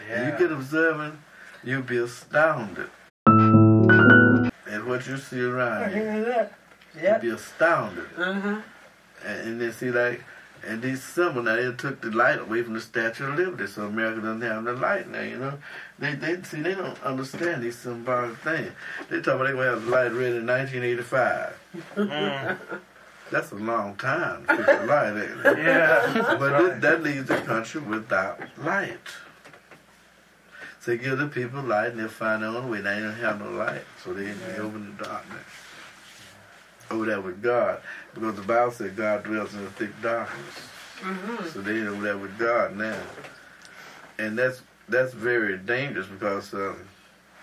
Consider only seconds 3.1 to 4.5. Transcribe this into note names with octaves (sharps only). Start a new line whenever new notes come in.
A2 E6
A2
F#3
F#6
F6
B3 F#6
B3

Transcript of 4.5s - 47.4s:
at what you see around you. You'll be astounded. Uh-huh. And, and then see like, and these symbols now they took the light away from the Statue of Liberty, so America doesn't have the light now. You know, they they see they don't understand these symbolic things. They talk about they gonna have the light ready in 1985. That's a long time to light, ain't it? Yeah. But that, that leaves the country without light. So they give the people light and they'll find their own way. They don't have no light. So they, they open the darkness. Over there with God. Because the Bible says God dwells in the thick darkness. So they over there with God now. And that's that's very dangerous because um,